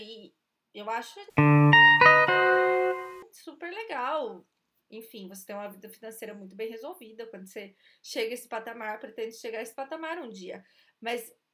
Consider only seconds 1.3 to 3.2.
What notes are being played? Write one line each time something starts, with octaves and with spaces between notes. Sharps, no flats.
D3
A#5
B4 D#5
F#4 C5